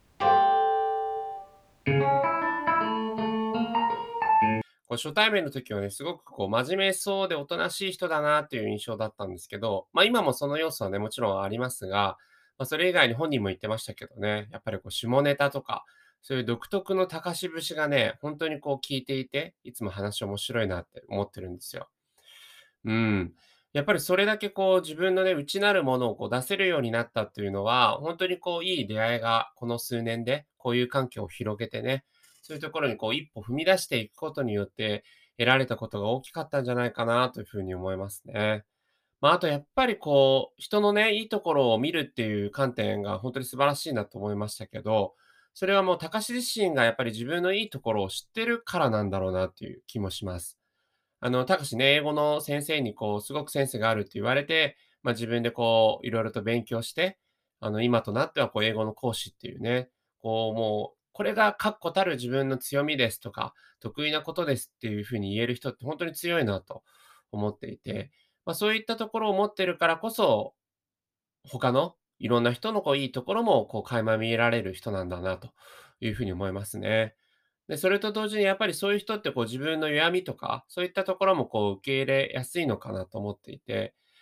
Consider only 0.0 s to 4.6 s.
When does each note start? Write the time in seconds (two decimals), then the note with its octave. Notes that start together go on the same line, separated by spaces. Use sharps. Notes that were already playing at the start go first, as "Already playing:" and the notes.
0.20 G4 A4 C5 D5 F5
1.87 C#3
2.00 C#4
2.24 E4
2.41 D4
2.67 E4
2.81 A3
3.18 A3
3.54 A#3
3.75 A#5
3.90 A#4
4.22 A5
4.42 A2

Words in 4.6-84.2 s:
こう初対面の時はね、すごくこう真面目そうでおとなしい人だなっていう印象だったんですけど、まあ今もその要素はね、もちろんありますが、まあそれ以外に本人も言ってましたけどね、やっぱりこう下ネタとか、そういう独特の高し節がね、本当にこう聞いていて、いつも話面白いなって思ってるんですよ。うん。やっぱりそれだけこう自分のね、内なるものをこう出せるようになったっていうのは、本当にこういい出会いがこの数年でこういう環境を広げてね、そういうところにこう一歩踏み出していくことによって得られたことが大きかったんじゃないかなというふうに思いますね。まああとやっぱりこう人のね、いいところを見るっていう観点が本当に素晴らしいなと思いましたけど、それはもう高志自身がやっぱり自分のいいところを知ってるからなんだろうなっていう気もします。あの、高志ね、英語の先生にこう、すごくセンスがあるって言われて、まあ自分でこう、いろいろと勉強して、あの、今となってはこう、英語の講師っていうね、こう、もう、これが確固たる自分の強みですとか、得意なことですっていうふうに言える人って本当に強いなと思っていて、まあそういったところを持ってるからこそ、他のいろんな人のこういいところもこう垣間見えられる人なんだなというふうに思いますね。で、それと同時にやっぱりそういう人ってこう自分の弱みとか、そういったところもこう受け入れやすいのかなと思っていて、